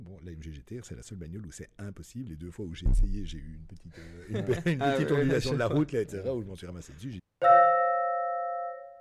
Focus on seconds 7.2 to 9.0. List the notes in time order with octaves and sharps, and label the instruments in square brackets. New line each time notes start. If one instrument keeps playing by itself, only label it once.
[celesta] C5 C#5 F5 E6 A#6